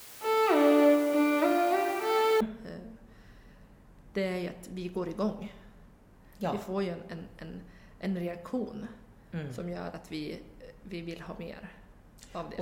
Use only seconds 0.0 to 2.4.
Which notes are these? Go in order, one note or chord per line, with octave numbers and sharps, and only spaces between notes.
A4
D4
D4
F4
G4
A4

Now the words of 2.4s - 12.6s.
Eh, det är ju att vi går igång. Ja. Vi får ju en, en, en, en reaktion Mm. som gör att vi, vi vill ha mer av det.